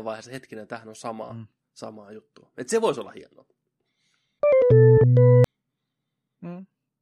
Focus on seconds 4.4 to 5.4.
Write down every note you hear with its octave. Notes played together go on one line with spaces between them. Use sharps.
D5
C5
B4
B2 A4
B2
B4